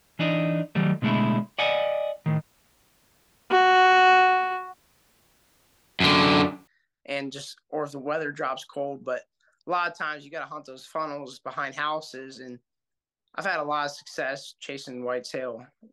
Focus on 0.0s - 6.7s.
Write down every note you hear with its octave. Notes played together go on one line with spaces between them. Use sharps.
E3 D4 D#4
D#3 F#3 G3 A3
B2 D3 G#3 A3 E4
D5 D#5 F#5 G#5
A2 D#3
F#4
F#2 D3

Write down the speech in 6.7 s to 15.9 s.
and just or if the weather drops cold. But a lot of times, you got to hunt those funnels behind houses, and I've had a lot of success chasing whitetail